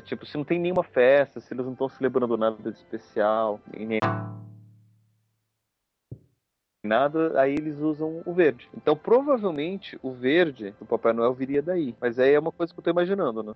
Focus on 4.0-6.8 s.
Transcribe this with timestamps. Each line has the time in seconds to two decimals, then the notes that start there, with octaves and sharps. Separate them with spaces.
4.02 A2 D3 E3 F#3